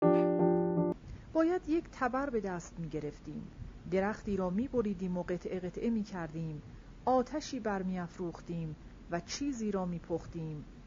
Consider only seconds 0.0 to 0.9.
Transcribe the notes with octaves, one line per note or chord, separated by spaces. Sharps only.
F3 D4 G4
F3 D4 G4
F3 D4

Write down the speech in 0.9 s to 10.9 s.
باید یک تبر به دست می گرفتیم. درختی را می بریدیم و قطعه قطعه می کردیم. آتشی برمی افروختیم و چیزی را می پختیم